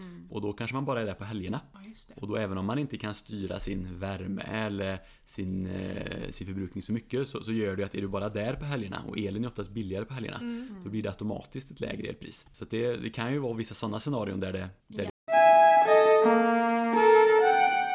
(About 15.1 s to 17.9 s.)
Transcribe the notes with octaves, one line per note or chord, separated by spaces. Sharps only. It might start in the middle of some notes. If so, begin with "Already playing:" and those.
E5 G#5
A4 D#5
A#3
A4 A#4
F#5 G5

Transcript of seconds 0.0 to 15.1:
och då kanske man bara är där på helgerna. Ja. Och då även om man inte kan styra sin värme eller sin, eh, sin förbrukning så mycket så, så gör det att är du bara där på helgerna och elen är oftast billigare på helgerna då blir det automatiskt ett lägre elpris. Så det, det kan ju vara vissa sådana scenarion där, det, där Ja.